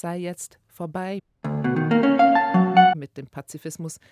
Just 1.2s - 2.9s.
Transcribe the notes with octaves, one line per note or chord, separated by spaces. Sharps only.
D2
B2
D#3
A#3
C#4
F5
A5
F#3
F#5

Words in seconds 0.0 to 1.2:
sei jetzt vorbei